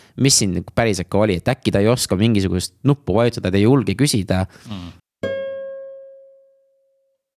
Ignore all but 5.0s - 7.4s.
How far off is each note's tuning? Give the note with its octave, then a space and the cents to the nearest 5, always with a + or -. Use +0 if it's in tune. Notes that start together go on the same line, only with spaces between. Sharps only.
C#5 -40